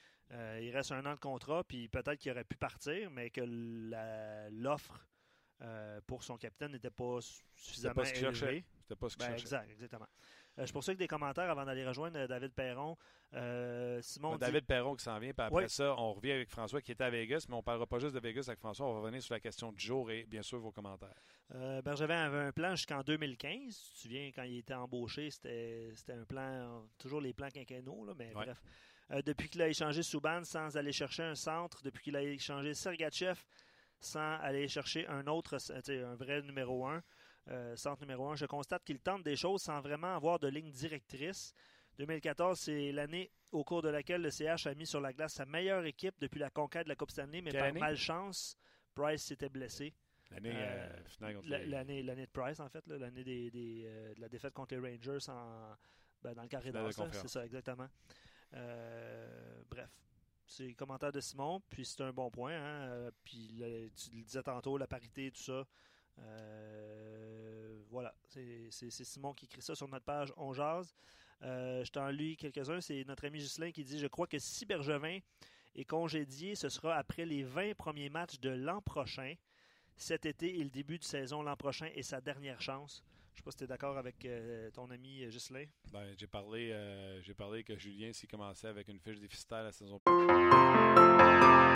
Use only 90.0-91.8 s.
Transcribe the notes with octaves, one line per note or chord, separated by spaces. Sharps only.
F3 C6
F2
C3 C6
A3
F3 E6
F2
C3 D6